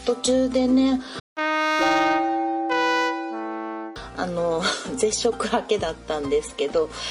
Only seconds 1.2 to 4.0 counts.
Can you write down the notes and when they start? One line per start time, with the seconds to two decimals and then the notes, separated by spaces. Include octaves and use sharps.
1.38 D#4
1.79 E4 C#5 G5
2.70 B4
3.31 A3